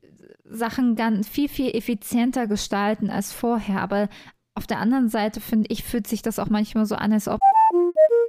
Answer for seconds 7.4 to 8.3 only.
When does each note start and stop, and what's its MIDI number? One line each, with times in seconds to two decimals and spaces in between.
7.42 7.51 79
7.53 7.68 81
7.72 7.89 65
7.96 8.05 75
8.10 8.23 70